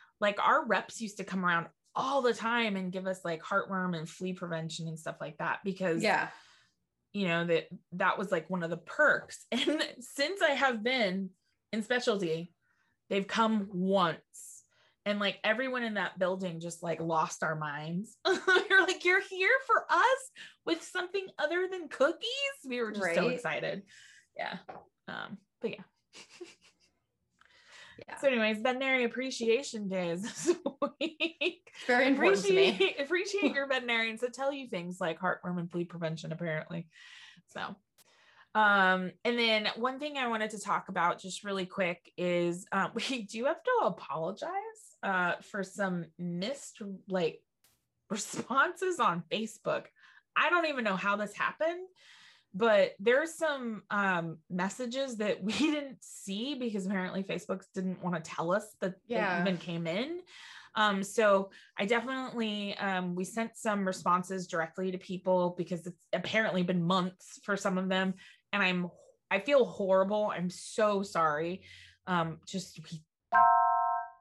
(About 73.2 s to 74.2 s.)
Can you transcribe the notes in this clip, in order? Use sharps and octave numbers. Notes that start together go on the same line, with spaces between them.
F5 F#5 A#5 C6 E6 G6